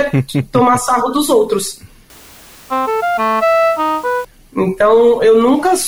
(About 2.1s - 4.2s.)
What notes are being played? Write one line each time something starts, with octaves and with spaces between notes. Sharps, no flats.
C4
A4
F5
A3
E5
D#4
B4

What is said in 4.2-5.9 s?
Então eu nunca,